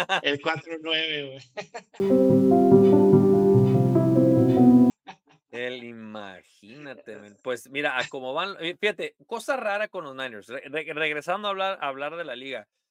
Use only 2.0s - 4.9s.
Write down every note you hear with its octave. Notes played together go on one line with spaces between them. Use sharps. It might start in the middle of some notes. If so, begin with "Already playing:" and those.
Already playing: G3
C4
G3
F4
G3
D4
G3
F4
C3
F3
E4
C4
B2
B3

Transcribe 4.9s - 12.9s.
el imagínate, pues mira, a cómo van, eh, fíjate, cosa rara con los Niners, re- re- regresando a hablar, a hablar de la liga,